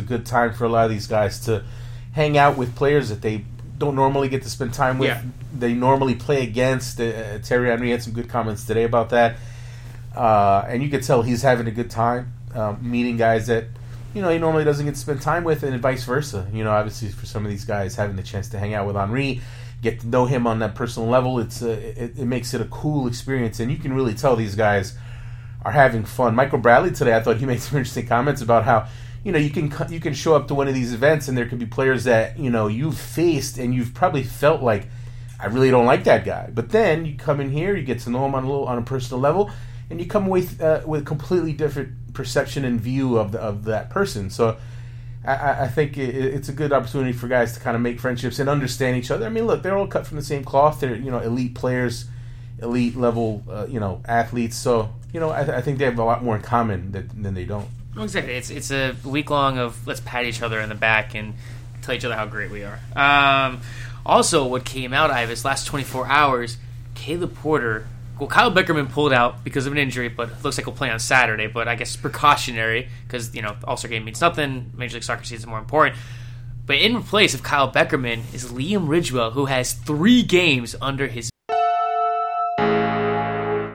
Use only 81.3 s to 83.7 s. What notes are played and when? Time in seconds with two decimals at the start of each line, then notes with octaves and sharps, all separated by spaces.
81.49 A4 F5 F#5 E6
82.58 A1 A2 G#4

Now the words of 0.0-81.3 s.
a good time for a lot of these guys to hang out with players that they don't normally get to spend time with. Yeah. They normally play against. Uh, Thierry Henry had some good comments today about that, uh, and you could tell he's having a good time um, meeting guys that you know he normally doesn't get to spend time with, and vice versa. You know, obviously for some of these guys, having the chance to hang out with Henry, get to know him on that personal level, it's uh, it, it makes it a cool experience, and you can really tell these guys are having fun. Michael Bradley today, I thought he made some interesting comments about how you know you can you can show up to one of these events and there could be players that you know you've faced and you've probably felt like I really don't like that guy, but then you come in here, you get to know him on a little on a personal level, and you come away uh, with a completely different perception and view of the, of that person. So. I, I think it, it's a good opportunity for guys to kind of make friendships and understand each other. I mean, look, they're all cut from the same cloth. They're you know elite players, elite level uh, you know athletes. So you know I, I, think they have a lot more in common than they don't. Well, exactly. It's it's a week long of let's pat each other in the back and tell each other how great we are. Um, also, what came out, Ives, last 24 hours, Caleb Porter. Well, Kyle Beckerman pulled out because of an injury, but looks like he'll play on Saturday. But I guess precautionary because you know All Star game means nothing. Major League Soccer season is more important. But in place of Kyle Beckerman is Liam Ridgewell, who has three games under his